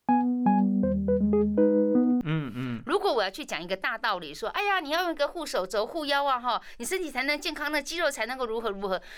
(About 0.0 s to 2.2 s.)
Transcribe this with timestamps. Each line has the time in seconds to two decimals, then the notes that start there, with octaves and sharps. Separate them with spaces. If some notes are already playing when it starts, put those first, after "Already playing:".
0.09 B3 G#5
0.46 G3 G#5
0.83 D#2 C5
1.08 B4
1.21 G#3
1.33 G#4
1.58 D#4 B4
1.95 B3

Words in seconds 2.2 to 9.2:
嗯嗯。如果我要去讲一个大道理，说，哎呀，你要用一个护手肘、护腰啊，哈，你身体才能健康，那肌肉才能够如何如何，